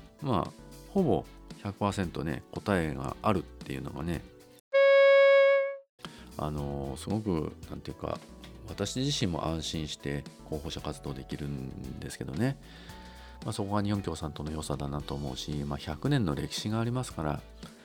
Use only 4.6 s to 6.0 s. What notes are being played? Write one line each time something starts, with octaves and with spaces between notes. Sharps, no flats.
C#5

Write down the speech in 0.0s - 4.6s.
まあほぼ 100%ね答えがあるっていうのがね